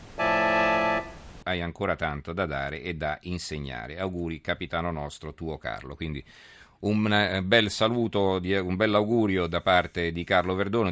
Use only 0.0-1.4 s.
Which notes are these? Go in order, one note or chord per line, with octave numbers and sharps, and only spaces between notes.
A2 F3 D5 E5 G#5 A5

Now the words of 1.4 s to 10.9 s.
hai ancora tanto da dare e da insegnare. Auguri, capitano nostro, tuo Carlo. Quindi un eh, bel saluto, un bel augurio da parte di Carlo Verdone,